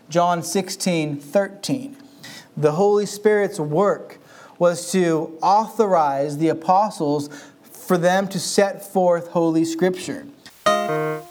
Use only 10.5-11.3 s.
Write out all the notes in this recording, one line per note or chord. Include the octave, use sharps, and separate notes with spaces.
G#3 F4 D#5
D#3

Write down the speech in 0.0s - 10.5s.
John 16, 13. The Holy Spirit's work was to authorize the apostles for them to set forth Holy Scripture.